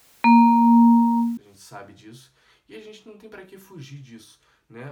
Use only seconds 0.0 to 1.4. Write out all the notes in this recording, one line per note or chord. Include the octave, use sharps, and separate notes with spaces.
A#3